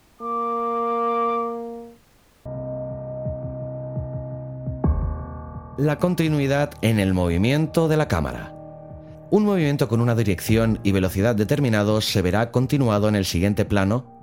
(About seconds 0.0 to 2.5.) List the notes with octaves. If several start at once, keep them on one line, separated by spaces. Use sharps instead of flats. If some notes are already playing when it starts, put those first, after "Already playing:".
A#3 D6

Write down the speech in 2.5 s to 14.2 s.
La continuidad en el movimiento de la cámara. Un movimiento con una dirección y velocidad determinados se verá continuado en el siguiente plano